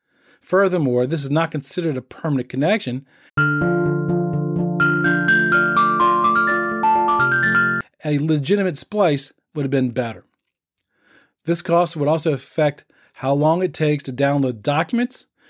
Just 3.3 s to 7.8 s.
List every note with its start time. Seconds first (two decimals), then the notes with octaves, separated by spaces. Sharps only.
3.37 D3 F6
3.61 F3 D4 F4
3.85 D3
4.09 F3 D4 F4
4.33 D3
4.56 F3 D4 F4
4.80 D3 F6
5.04 F3 D4 F4 G6
5.28 A3 G6
5.52 F4 D5 F6
5.76 A3 D6
6.00 F4 D5 C6
6.24 A3 D6
6.36 F6
6.47 F4 D5 A6
6.71 A3
6.83 A5
6.95 F4 D5
7.08 D6
7.19 C3 F6
7.32 G6
7.43 F3 A3 A6
7.55 F6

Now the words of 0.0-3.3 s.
Furthermore, this is not considered a permanent connection.